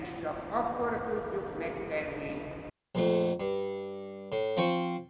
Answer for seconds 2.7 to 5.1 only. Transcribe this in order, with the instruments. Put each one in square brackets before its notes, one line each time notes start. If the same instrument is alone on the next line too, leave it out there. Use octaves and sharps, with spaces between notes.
[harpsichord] A#1 F2 A3
G2
A2
F3 C4 C5 C#6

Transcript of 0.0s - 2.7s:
is csak akkor tudjuk megtenni,